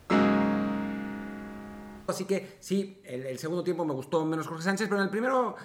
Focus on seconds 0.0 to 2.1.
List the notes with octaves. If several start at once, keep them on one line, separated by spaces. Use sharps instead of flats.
G#2 C#3 F#3 G#3 A#3 E6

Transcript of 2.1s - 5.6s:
Así que sí, el, segundo tiempo me gustó menos Jorge Sánchez, pero en el primero